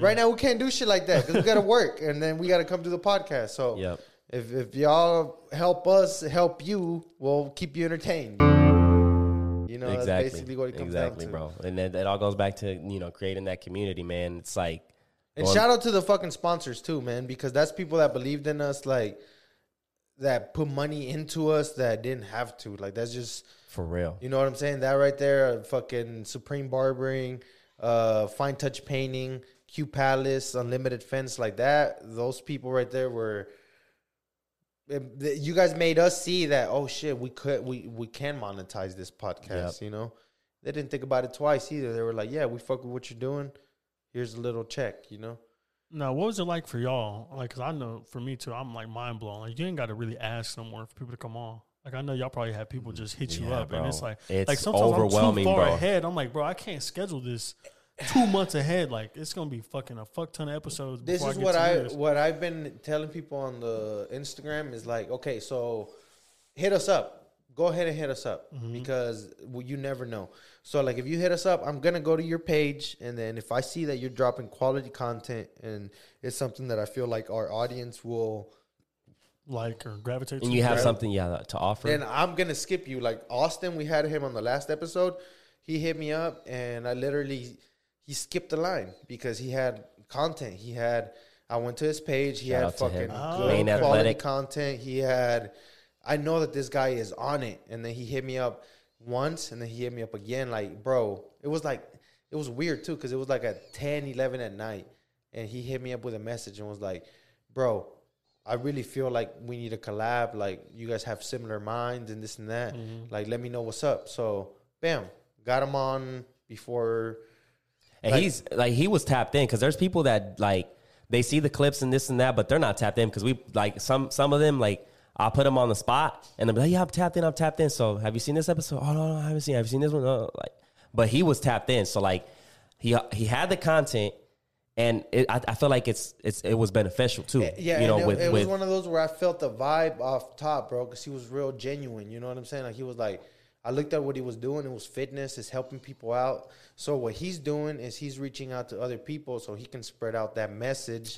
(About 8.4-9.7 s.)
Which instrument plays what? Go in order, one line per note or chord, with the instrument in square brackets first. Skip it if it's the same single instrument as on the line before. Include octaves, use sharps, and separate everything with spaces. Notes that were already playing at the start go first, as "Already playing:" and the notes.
Already playing: [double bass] F2 [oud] D3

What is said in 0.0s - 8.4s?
right now we can't do shit like that because we got to work and then we got to come to the podcast. So Yep. If if y'all help us help you, we'll keep you entertained.